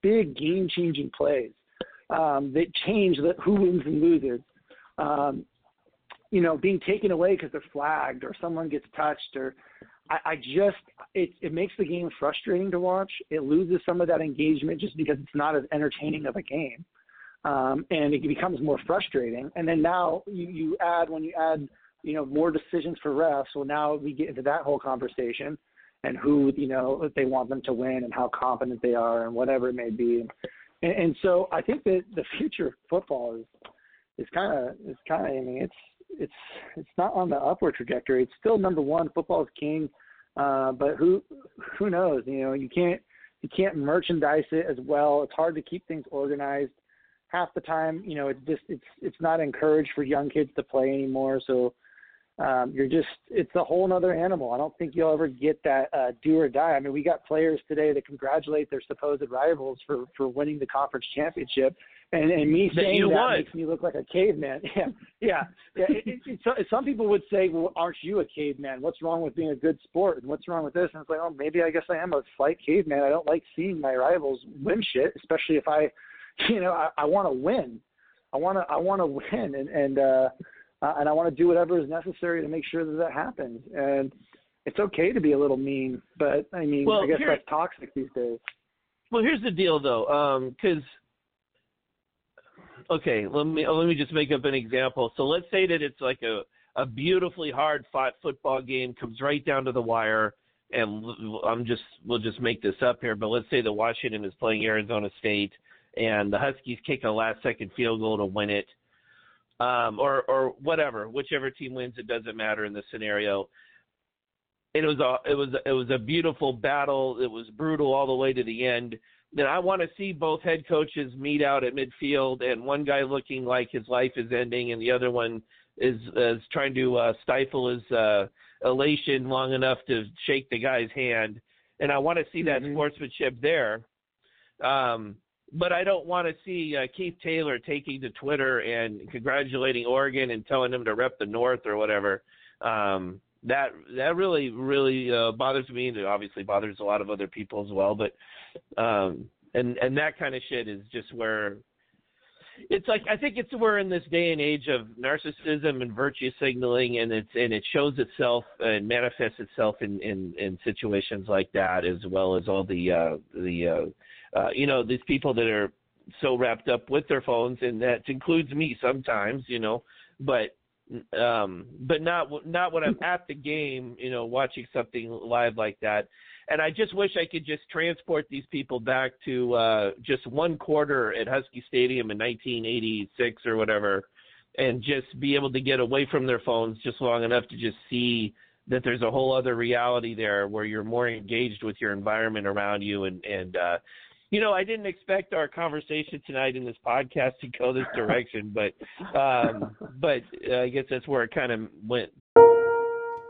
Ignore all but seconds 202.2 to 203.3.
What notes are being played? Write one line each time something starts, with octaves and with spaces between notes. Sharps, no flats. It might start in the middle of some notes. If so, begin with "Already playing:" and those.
A#4